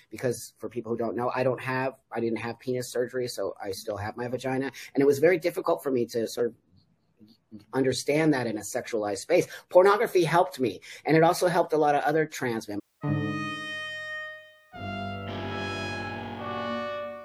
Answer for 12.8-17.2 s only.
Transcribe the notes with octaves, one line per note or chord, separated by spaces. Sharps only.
G#2 D3 D#5
G1 G2 E5 F5
A#3 F4 G4 G#5
F#4 D5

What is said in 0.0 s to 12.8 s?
because for people who don't know, I don't have, I didn't have penis surgery, so I still have my vagina. And it was very difficult for me to sort of understand that in a sexualized space. Pornography helped me, and it also helped a lot of other trans men.